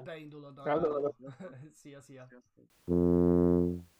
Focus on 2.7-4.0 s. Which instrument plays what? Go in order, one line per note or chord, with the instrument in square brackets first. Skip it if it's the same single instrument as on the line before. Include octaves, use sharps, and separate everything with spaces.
[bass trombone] F2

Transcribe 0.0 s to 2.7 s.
beindul a dal. szia, szia. sziasztok.